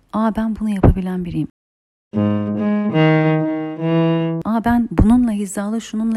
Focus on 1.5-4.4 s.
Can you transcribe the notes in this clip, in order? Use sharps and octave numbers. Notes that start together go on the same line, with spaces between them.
G#2
G#3
D#3
D#3
E3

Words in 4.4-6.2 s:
Aa ben bununla hizalı, şununla